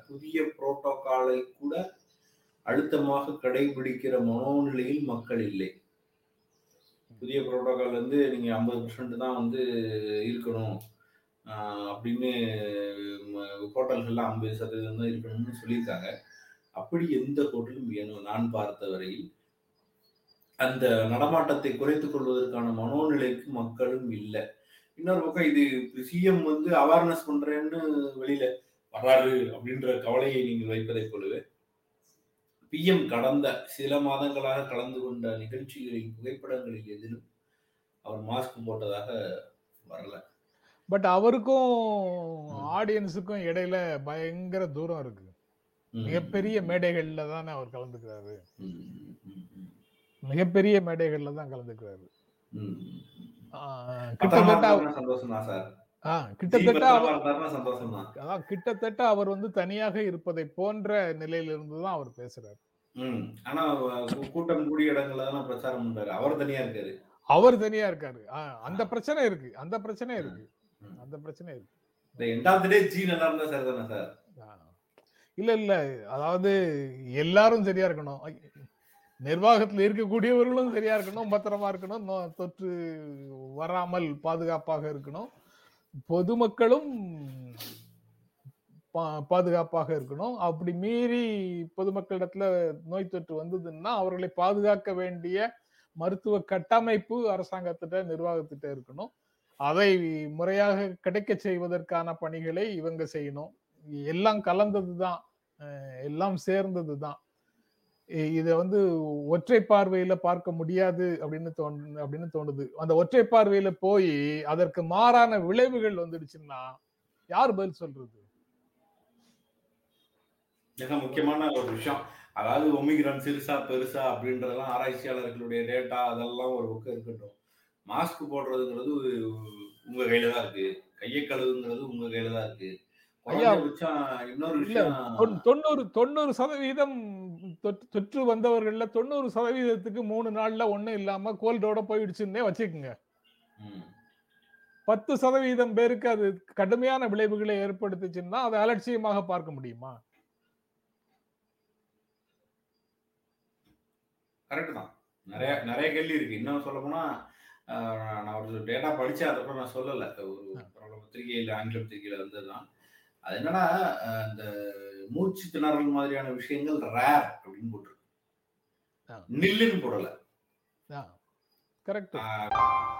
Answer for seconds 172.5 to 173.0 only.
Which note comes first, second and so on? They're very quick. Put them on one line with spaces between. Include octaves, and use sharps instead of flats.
G5 D6 C6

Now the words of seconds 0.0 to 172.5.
புதிய புரோட்டோகாலை கூட அழுத்தமாக கடைபிடிக்கிற மனோநிலையில் மக்கள் இல்லை. புதிய புரோட்டோகால் வந்து நீங்க ஐம்பது பர்சன்ட் தான் வந்து இருக்கணும். அப்படின்னு ஹோட்டல்கள்லாம் ஐம்பது சதவீதம் தான் இருக்கணும்னு சொல்லியிருக்காங்க. அப்படி எந்த ஹோட்டலும் வேணும் நான் பார்த்த வரையில் அந்த நடமாட்டத்தை குறைத்துக் கொள்வதற்கான மனோநிலைக்கு மக்களும் இல்லை. இன்னொரு பக்கம் இது சிஎம் வந்து அவேர்னஸ் பண்றேன்னு வெளியில வராரு அப்படின்ற கவலையை நீங்கள் வைப்பதை போலவே பிஎம் கடந்த சில மாதங்களாக கலந்து கொண்ட நிகழ்ச்சிகளின் புகைப்படங்களில் எதிலும் அவர் மாஸ்க் போட்டதாக வரல. பட் அவருக்கும். ஆடியன்ஸுக்கும் இடையில பயங்கர தூரம் இருக்கு. மிகப்பெரிய மேடைகள்ல தானே அவர் கலந்துக்கிறாரு. மிகப்பெரிய மேடைகள்ல தான் கலந்துக்கிறாரு கிட்டத்தட்ட அவர்- இருந்தாருன்னா சந்தோஷம் தான் சார் ஆஹ் கிட்டத்தட்ட அவர் இருந்தாருன்னா சந்தோஷம் தான் அதான் கிட்டத்தட்ட அவர் வந்து தனியாக இருப்பதை போன்ற நிலையிலிருந்து தான் அவர் பேசுறாரு. ஆனா கூட்டம் கூடிய இடங்கள்ல தான் பிரச்சாரம் பண்றாரு அவர் தனியா இருக்காரு அவர் தனியா இருக்காரு ஆஹ் அந்த பிரச்சனை இருக்கு அந்த பிரச்சனை இருக்கு. அந்த பிரச்சனை இருக்கு. இல்ல இல்ல. அதாவது எல்லாரும் சரியா இருக்கணும். நிர்வாகத்தில் இருக்கக்கூடியவர்களும் சரியா இருக்கணும் பத்திரமா இருக்கணும் தொற்று வராமல் பாதுகாப்பாக இருக்கணும். பொதுமக்களும் பாதுகாப்பாக இருக்கணும். அப்படி மீறி பொதுமக்களிடத்துல நோய் தொற்று வந்ததுன்னா அவர்களை பாதுகாக்க வேண்டிய மருத்துவ கட்டமைப்பு அரசாங்கத்திட்ட நிர்வாகத்திட்ட இருக்கணும். அதை முறையாக கிடைக்க செய்வதற்கான பணிகளை இவங்க செய்யணும். எல்லாம் கலந்தது தான் எல்லாம் சேர்ந்தது தான் இதை வந்து ஒற்றை பார்வையில பார்க்க முடியாது அப்படின்னு தோணு அப்படின்னு தோணுது. அந்த ஒற்றை பார்வையில போய் அதற்கு மாறான விளைவுகள் வந்துடுச்சுன்னா யார் பதில் சொல்றது? மிக முக்கியமான ஒரு விஷயம். அதாவது ஒமிக்ரான் சிறுசா பெருசா அப்படின்றதெல்லாம் ஆராய்ச்சியாளர்களுடைய டேட்டா அதெல்லாம் ஒரு புக்கு இருக்கட்டும். மாஸ்க் போடுறதுங்கிறது உங்க கையில தான் இருக்கு. கையை கழுவுங்கிறது உங்க கையில தான் இருக்கு. தொண்ணூறு தொண்ணூறு சதவீதம் தொற்று- வந்தவர்கள்ல தொண்ணூறு சதவீதத்துக்கு மூணு நாள்ல ஒண்ணும் இல்லாம கோல்டோட போயிடுச்சுன்னே வச்சுக்கோங்க. பத்து சதவீதம் பேருக்கு அது கடுமையான விளைவுகளை ஏற்படுத்துச்சுன்னா அதை அலட்சியமாக பார்க்க முடியுமா? கரெக்ட் தான். நிறைய நிறைய கேள்வி இருக்கு. இன்னும் சொல்ல போனா நான் ஒரு டேட்டா படிச்சேன் அதை கூட நான் சொல்லல. ஒரு பிரபல பத்திரிகையில் ஆங்கில பத்திரிகையில வந்ததுதான். அது என்னன்னா இந்த மூச்சு திணறல் மாதிரியான விஷயங்கள் ரேர் அப்படின்னு போட்டிருக்கு. நில்லுன்னு போடல. கரெக்ட்